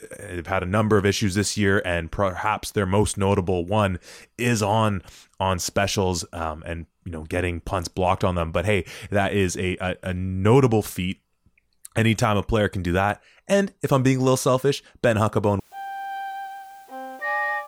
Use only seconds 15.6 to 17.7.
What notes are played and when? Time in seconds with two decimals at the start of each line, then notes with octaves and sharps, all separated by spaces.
15.73 G5
16.89 C4
17.22 D5 G#5 A#6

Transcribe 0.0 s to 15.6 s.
have had a number of issues this year, and perhaps their most notable one is on on specials um, and you know getting punts blocked on them. But hey, that is a, a, a notable feat. Anytime a player can do that, and if I'm being a little selfish, Ben Huckabone